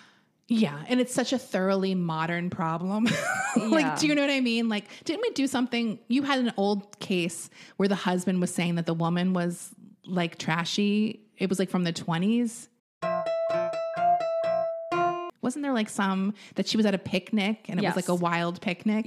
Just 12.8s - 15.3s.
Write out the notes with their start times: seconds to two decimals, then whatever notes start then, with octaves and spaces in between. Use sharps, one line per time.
13.02 A#2 F3 E5
13.26 E5
13.49 A#2 F3 E5
13.73 E5
13.96 A#2 F3 F5
14.20 E5
14.44 A#2 F3 E5
14.92 E2 C#3 F3 F4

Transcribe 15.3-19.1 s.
Wasn't there like some that she was at a picnic and it Yes. was like a wild picnic?